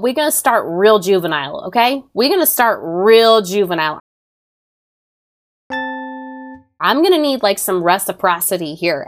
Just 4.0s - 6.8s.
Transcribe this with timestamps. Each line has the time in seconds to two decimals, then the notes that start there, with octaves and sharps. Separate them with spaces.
5.70 C4 A5 A6